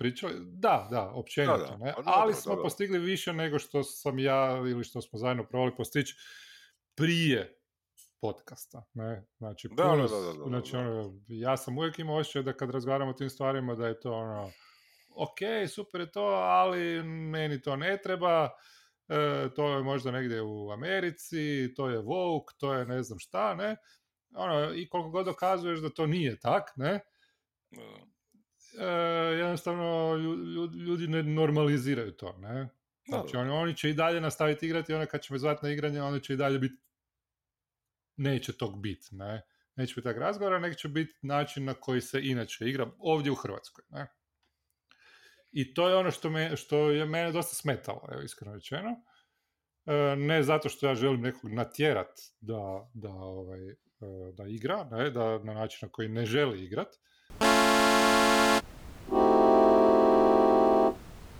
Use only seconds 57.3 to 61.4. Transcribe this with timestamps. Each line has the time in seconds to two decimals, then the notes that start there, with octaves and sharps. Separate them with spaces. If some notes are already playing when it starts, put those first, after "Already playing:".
57.41 A3 C#4 F4
59.10 A3 C4 D#4 E4 F#4 G4